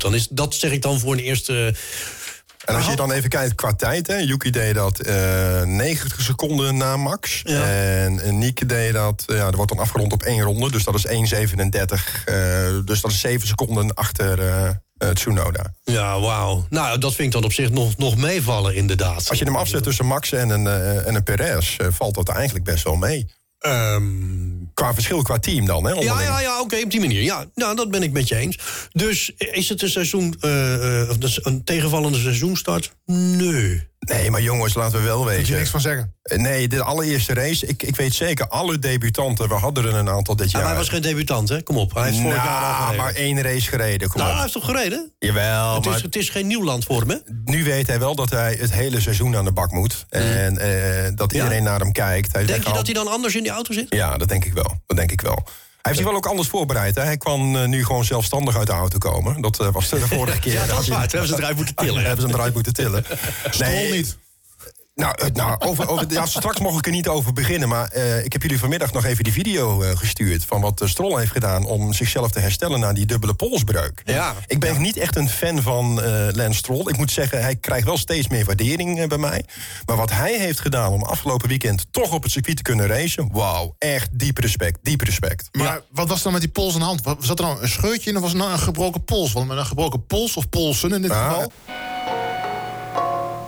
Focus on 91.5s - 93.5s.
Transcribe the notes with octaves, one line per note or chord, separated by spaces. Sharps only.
B3 C4 D#4 F#5
A#2 D#3 F3 F#3 A#4
G#3
F4 C#5 F5 C6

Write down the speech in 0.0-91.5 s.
Dan is, dat zeg ik dan voor een eerste... En als je dan even kijkt qua tijd, hè, Yuki deed dat eh 90 seconden na Max. Ja. En Nieke deed dat, ja, dat wordt dan afgerond op één ronde, dus dat is 1,37. eh, dus dat is 7 seconden achter eh, eh, Tsunoda. Ja, wauw. Nou, dat vind ik dan op zich nog, nog meevallen, inderdaad. Als je hem afzet tussen Max en een, eh, en een Perez, eh, valt dat eigenlijk best wel mee. Ehm, Qua verschil qua team dan, hè? ja, onderling. ja, ja, oké, op die manier. Ja, nou, dat ben ik met je eens. Dus is het een seizoen, of dus een tegenvallende seizoenstart? Nee. Nee, maar jongens, laten we wel Moet je weten. niks van zeggen. Eh, Nee, de allereerste race, ik, ik weet zeker, alle debutanten, we hadden er een aantal dit Ja, jaar. maar hij was geen debutant, hè? Kom op. Hij heeft vorig jaar al nou, gereden. maar één race gereden, kom Nou, hij heeft toch gereden? Jawel, Het maar is, het is geen nieuw land voor hem, hè? nu weet hij wel dat hij het hele seizoen aan de bak moet. En eh, dat Ja. iedereen naar hem kijkt. Hij Denk je al- dat hij dan anders in die auto zit? Ja, dat denk ik wel. Dat denk ik wel. Hij heeft zich wel ook anders voorbereid. Hè? Hij kwam eh, nu gewoon zelfstandig uit de auto komen. Dat eh, was de vorige keer. Ja, dat is waar. Toen hebben ze eruit moeten tillen. hebben ze hem eruit moeten tillen. Stroll niet. Nou, eh, nou over, over, ja, straks mag ik er niet over beginnen. Maar eh, ik heb jullie vanmiddag nog even die video eh, gestuurd. van wat Stroll heeft gedaan om zichzelf te herstellen na die dubbele polsbreuk. Ja. Ik ben niet echt een fan van eh Lance Stroll. Ik moet zeggen, hij krijgt wel steeds meer waardering bij mij. Maar wat hij heeft gedaan om afgelopen weekend toch op het circuit te kunnen racen. Wauw, echt diep respect. Diep respect. Maar wat was dan met die pols aan de hand? Zat er nou een scheurtje in of was het nou een gebroken pols? Want met een gebroken pols of polsen in dit Ja, geval.